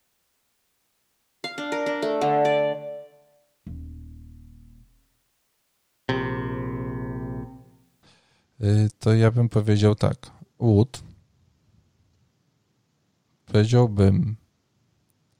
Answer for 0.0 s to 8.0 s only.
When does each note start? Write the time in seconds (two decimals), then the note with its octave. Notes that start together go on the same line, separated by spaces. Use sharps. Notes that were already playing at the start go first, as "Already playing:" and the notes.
1.44 F5
1.58 D4
1.72 A#4
1.86 D4
2.02 A3
2.21 D3
2.45 D5
3.67 D#1
6.09 A#1 C3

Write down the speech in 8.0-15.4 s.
Y, to ja bym powiedział tak. Wood. Powiedziałbym